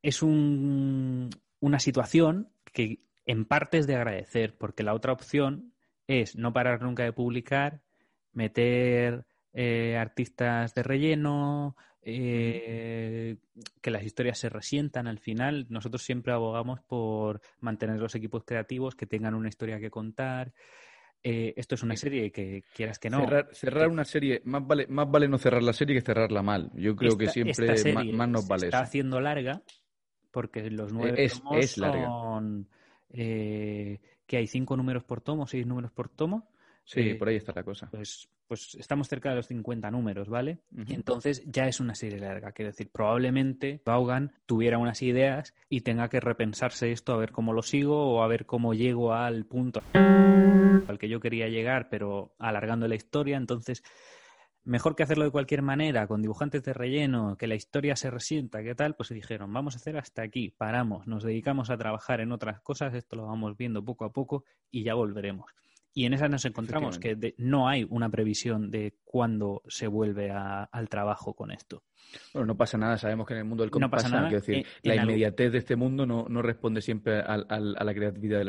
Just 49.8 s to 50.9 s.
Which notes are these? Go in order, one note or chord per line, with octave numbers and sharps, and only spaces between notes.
F#3 G3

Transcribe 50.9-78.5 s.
al que yo quería llegar, pero alargando la historia. Entonces, mejor que hacerlo de cualquier manera, con dibujantes de relleno, que la historia se resienta, ¿qué tal? Pues se dijeron, vamos a hacer hasta aquí, paramos, nos dedicamos a trabajar en otras cosas, esto lo vamos viendo poco a poco y ya volveremos. Y en esa nos encontramos que no hay una previsión de cuándo se vuelve al trabajo con esto. Bueno, no pasa nada, sabemos que en el mundo del cómic pasa, nada. decir, la inmediatez de este mundo no, no responde siempre a la creatividad del